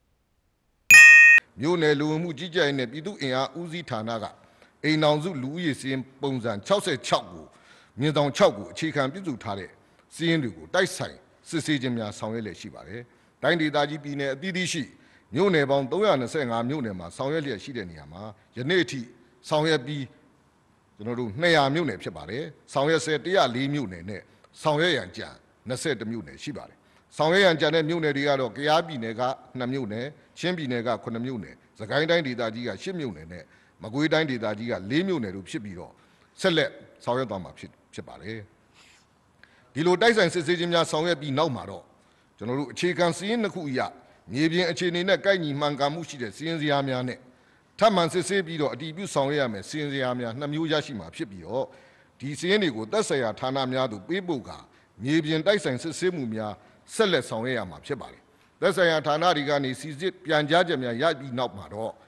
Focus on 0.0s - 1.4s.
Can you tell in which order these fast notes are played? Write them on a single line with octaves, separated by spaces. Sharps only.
D#7 A#6 E7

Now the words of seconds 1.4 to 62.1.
မြို့နယ်လူဝင်မှုကြီးကြပ်ရေးနဲ့ပြည်သူ့အင်အားဦးစီးဌာနက အိမ်အောင်စုလူဦးရေစီးရင်ပုံစံ66ကို မြင်းတောင်6ကိုအခြေခံပြုစုထားတဲ့ စီးရင်တွေကိုတိုက်ဆိုင်စစ်ဆေးခြင်းများဆောင်ရွက်လျက်ရှိပါတယ်။တိုင်းဒေသကြီးပြည်နယ်အသီးသီးရှိ မြို့နယ်ပေါင်း325မြို့နယ်မှာဆောင်ရွက်လျက်ရှိတဲ့နေရာမှာ ယနေ့အထိဆောင်ရွက်ပြီး ကျွန်တော်တို့200မြို့နယ်ဖြစ်ပါတယ် ဆောင်ရွက်ဆဲ104မြို့နယ်နဲ့ ဆောင်ရွက်ရန်ကြံ 21မြို့နယ်ရှိပါတယ် ဆောင်ရွက်ရန်ကြံတဲ့မြို့နယ်တွေကတော့ကယားပြည်နယ်က 2မြို့နယ် ချင်းပြည်နယ်က9မြို့နယ်စကိုင်းတိုင်းဒေသကြီးက10မြို့နယ်နဲ့ မကွေးတိုင်းဒေသကြီးက4မြို့နယ်တို့ဖြစ်ပြီးတော့ ဆက်လက်ဆောင်ရွက်သွားမှာဖြစ်ဖြစ်ပါတယ်ဒီလိုတိုက်ဆိုင်စစ်ဆေးခြင်းများဆောင်ရွက်ပြီးနောက်မှာတော့ကျွန်တော်တို့အခြေခံစည်းရင်းတစ်ခုအရမြေပြင်အခြေအနေနဲ့ကိုက်ညီမှန်ကန်မှုရှိတဲ့စည်းရင်းစရာများနဲ့ထပ်မံစစ်ဆေးပြီးတော့အတည်ပြုဆောင်ရွက်ရမယ်စီရင်စရာများနှစ်မျိုးရရှိမှာဖြစ်ပြီးတော့ဒီစီရင်တွေကိုသက်ဆိုင်ရာဌာနများသို့ပေးပို့ကမြေပြင်တိုက်ဆိုင်စစ်ဆေးမှုများဆက်လက်ဆောင်ရွက်ရမှာဖြစ်ပါတယ်သက်ဆိုင်ရာဌာနတွေကနေစီစစ်ပြန်ကြားချက်များရပြီးနောက်မှာတော့